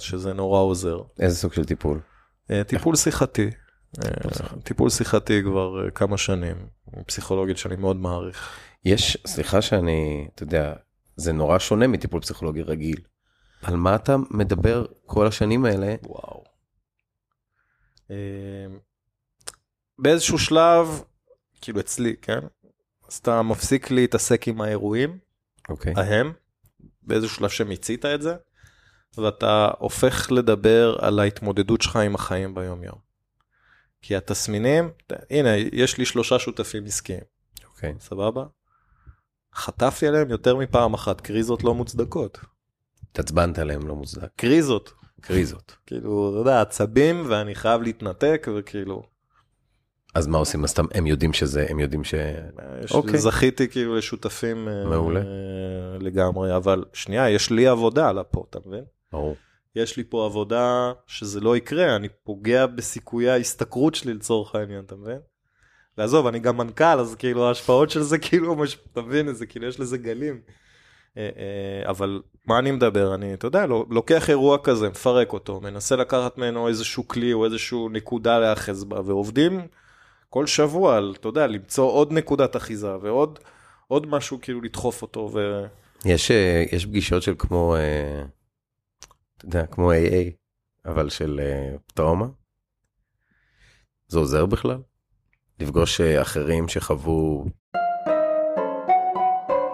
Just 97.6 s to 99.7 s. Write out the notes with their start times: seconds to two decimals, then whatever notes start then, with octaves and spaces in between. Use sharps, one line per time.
97.74 F5
98.06 D#4 B4 D#5 E5
98.56 C#4 A4 C5 B5
98.88 F#4 F#5
99.15 F#5 B5
99.49 D4 C5 C#5 B5